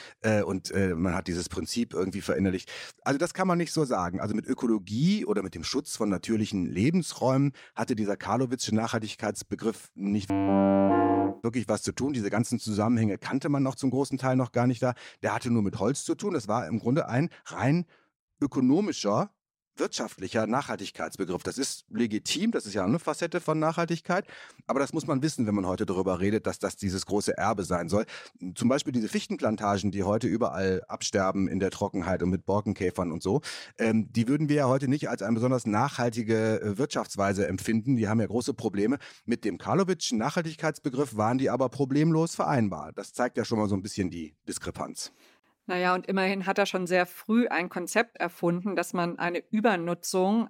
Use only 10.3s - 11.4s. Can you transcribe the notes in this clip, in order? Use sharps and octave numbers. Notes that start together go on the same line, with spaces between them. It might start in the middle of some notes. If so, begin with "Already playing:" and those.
Already playing: G2
G3
A#3 C#4 F4